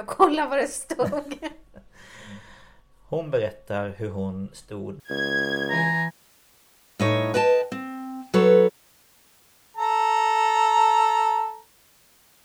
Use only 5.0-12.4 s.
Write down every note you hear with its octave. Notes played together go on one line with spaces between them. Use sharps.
C#2 G#6
E3 G#5 A#5
A2 D#4 C#5
B4 D#5 G5 A5
C4
F#3 A4 B4 C#5
A4 A#5